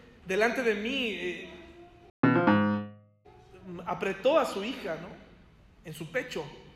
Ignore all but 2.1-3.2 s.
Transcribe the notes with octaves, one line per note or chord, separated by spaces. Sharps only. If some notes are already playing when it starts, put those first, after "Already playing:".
B2
F3
G#2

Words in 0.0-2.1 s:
delante de mí